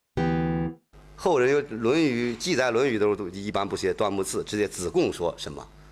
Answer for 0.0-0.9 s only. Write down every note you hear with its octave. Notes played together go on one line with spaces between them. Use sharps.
D2 E3 B3 G4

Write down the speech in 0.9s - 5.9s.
后人有《论语》记载，《论语》的时候都一般不写端木赐，直接子贡说什么